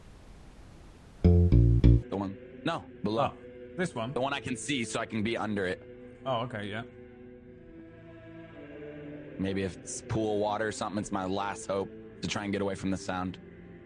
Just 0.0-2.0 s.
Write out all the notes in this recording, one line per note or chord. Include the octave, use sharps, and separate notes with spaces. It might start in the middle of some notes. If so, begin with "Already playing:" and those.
F2
A#1
A#1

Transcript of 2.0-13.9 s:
The one? No, below. Oh, this one. The one I can see, so I can be under it. Oh, okay, yeah. Maybe if it's pool water or something, it's my last hope to try and get away from the sound.